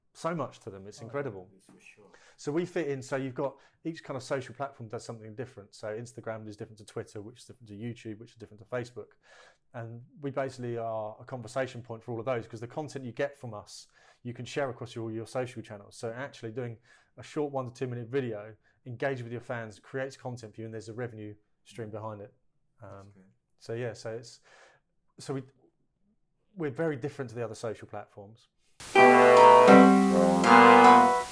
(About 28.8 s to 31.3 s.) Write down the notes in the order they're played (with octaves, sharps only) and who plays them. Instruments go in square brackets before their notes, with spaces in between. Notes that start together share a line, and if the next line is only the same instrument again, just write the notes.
[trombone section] B2 A3 [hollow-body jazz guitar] G4
[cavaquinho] D#4
[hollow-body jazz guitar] G3 C4 [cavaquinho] F#4
[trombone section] F2
[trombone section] A#2 B3 [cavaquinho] F5
[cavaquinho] F#4 B4 E5